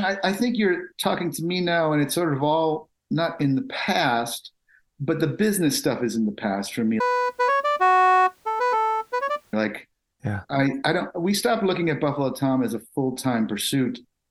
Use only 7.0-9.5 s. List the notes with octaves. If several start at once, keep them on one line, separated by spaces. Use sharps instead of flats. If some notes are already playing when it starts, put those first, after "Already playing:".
Already playing: B4
B4
C#5
D5
F#4
A4
B4
A4
B4
C#5
D5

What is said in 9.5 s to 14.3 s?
Like, Yeah. I, I don't. We stopped looking at Buffalo Tom as a full time pursuit